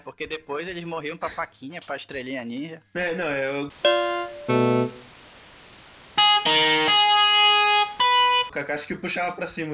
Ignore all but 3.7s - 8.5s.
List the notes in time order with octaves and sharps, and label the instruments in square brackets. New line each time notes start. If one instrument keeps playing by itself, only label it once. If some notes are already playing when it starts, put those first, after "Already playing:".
[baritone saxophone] F4 [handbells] D5
[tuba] B2 [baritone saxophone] A3
[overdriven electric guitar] G#4
D#3
G#4
B4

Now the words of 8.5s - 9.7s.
Kakashi que puxava pra cima